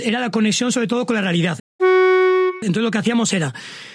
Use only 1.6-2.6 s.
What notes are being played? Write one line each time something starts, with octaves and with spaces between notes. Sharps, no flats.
F#4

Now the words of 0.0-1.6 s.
Era la conexión sobre todo con la realidad.